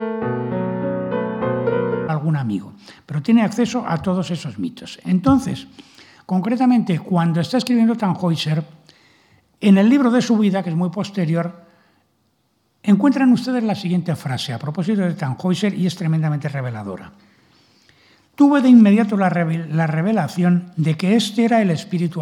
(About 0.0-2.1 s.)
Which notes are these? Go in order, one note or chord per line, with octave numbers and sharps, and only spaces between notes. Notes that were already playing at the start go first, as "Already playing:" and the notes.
Already playing: A3 A#4
B2
F#3
C#4
A3 B4
B2 C5
A#4
F#3 B4
A#4